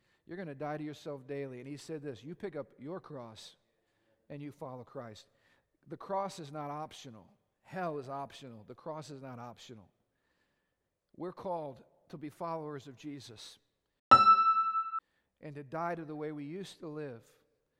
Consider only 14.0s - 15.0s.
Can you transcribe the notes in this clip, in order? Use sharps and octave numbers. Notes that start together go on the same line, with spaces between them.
E6